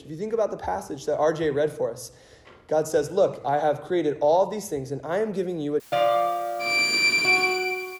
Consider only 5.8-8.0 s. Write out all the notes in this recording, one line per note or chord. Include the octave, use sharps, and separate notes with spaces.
F3 D5 F5
D7
F#4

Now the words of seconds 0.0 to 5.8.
If you think about the passage that RJ read for us, God says, Look, I have created all these things, and I am giving you a